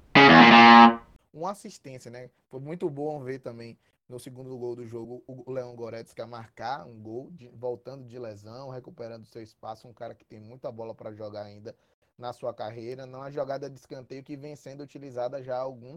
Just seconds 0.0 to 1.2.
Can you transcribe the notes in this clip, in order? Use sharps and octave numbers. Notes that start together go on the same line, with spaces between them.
C#3
E2
A#2
A#2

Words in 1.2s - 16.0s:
uma assistência, né? Foi muito bom ver também no segundo gol do jogo o Leão Goretzka marcar um gol, de, voltando de lesão, recuperando seu espaço, um cara que tem muita bola para jogar ainda na sua carreira, não a jogada de escanteio que vem sendo utilizada já há algum